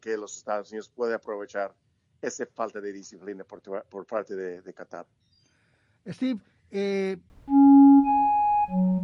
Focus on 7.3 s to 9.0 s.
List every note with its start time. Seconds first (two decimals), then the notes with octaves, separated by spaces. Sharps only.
7.50 C#4
8.05 G#5
8.71 F#3